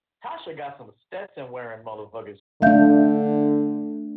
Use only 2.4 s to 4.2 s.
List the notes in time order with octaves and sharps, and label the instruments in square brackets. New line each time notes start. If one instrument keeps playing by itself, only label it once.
[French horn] D3 [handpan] A3 D4 [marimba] E5 F5 G6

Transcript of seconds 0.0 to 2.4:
Tasha got some Stetson wearing motherfuckers.